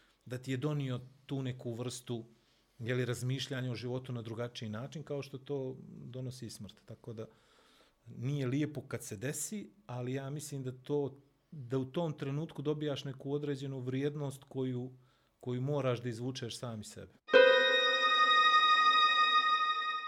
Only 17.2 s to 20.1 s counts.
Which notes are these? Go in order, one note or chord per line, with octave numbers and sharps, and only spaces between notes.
B4 C5 D#6 A#6